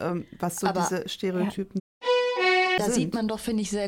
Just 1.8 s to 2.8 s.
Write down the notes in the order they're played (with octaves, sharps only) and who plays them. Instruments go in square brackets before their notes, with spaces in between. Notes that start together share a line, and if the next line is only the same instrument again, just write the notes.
[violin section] B4
F#4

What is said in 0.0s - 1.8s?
ähm, was so aber, diese Stereotypen